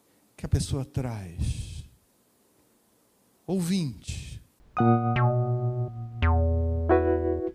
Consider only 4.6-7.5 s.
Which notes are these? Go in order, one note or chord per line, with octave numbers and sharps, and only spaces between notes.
A#2 F#5 D#6
B2
E2
E4 F#4 B4